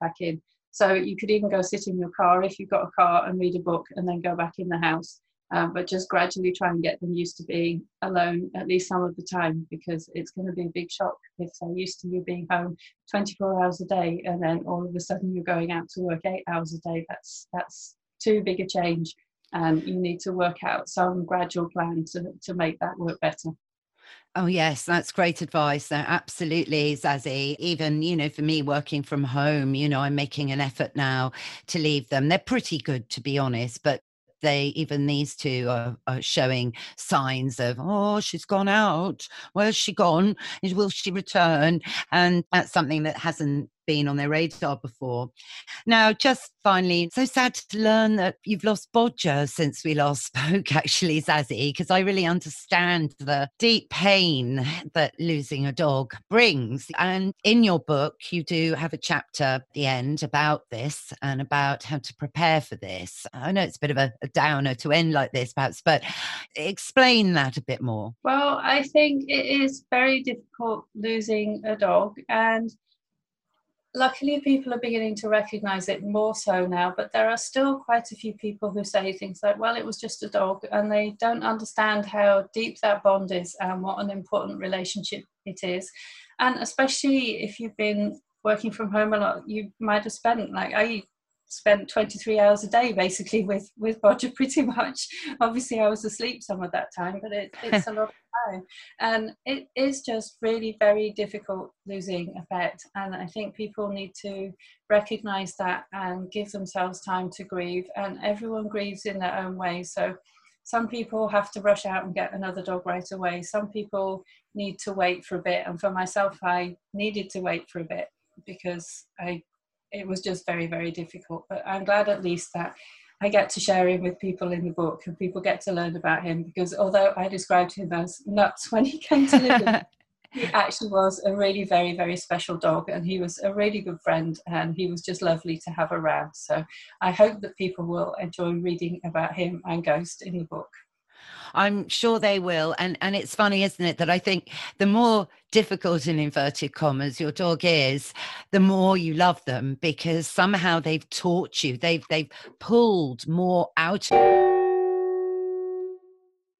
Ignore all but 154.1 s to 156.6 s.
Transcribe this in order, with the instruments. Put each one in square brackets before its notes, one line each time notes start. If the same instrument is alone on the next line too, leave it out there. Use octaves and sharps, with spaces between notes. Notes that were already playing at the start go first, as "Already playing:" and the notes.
[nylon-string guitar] F#4 A#4 D5 F#5 G5